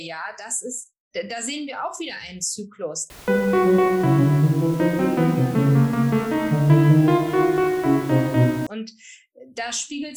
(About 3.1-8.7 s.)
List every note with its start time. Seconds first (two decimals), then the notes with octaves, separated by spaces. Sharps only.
3.28 G3 B4
3.53 F#4
3.65 F#3
3.78 F#4
4.03 C#3 E4
4.17 C#3
4.23 D3
4.41 D#3
4.60 E3
4.80 F3 D#4
4.98 F#3 C4
5.17 E3 B3
5.37 C3
5.55 C#3 A3
5.75 A#3
5.93 A#3
6.12 A3
6.31 D#4
6.51 D3
6.69 D3 E4
6.89 D#3
7.08 F4
7.33 F#4
7.58 F#4
7.84 C#3 E4
8.09 C3 D#4
8.34 B2 D#4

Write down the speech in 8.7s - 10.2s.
und da spiegelt